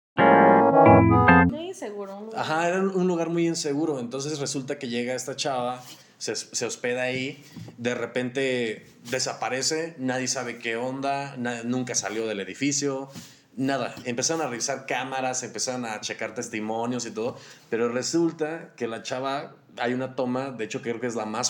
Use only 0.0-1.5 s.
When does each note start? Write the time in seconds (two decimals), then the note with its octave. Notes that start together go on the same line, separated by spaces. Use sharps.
0.19 A2 F3 G3 G#3 A#3 C#4
0.71 D#3 E3 C#4
0.86 F2 A2 E4
1.10 B3 G#4
1.28 F2 C5 F5 A5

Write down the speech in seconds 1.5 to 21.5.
Muy inseguro. un lugar. Ajá, era un lugar muy inseguro. Entonces resulta que llega esta chava, se, se hospeda ahí, de repente desaparece, nadie sabe qué onda, na- nunca salió del edificio. Nada, empezaron a revisar cámaras, empezaron a checar testimonios y todo, pero resulta que la chava, hay una toma, de hecho creo que es la más